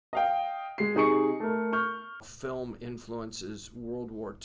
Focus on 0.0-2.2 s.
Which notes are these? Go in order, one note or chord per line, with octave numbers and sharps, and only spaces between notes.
D#5 F5 G5
G#3 C7
C3 D#4 G#4 C#6 C#7
A3 A#4
C#6 F6 G6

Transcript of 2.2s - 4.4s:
film influences World War